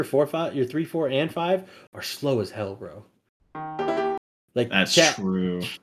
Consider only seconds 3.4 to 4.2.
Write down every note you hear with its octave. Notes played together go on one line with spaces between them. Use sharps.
D#3
D#2 G4
E4
G4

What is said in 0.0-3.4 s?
four, five, your three, four, and five are slow as hell, bro.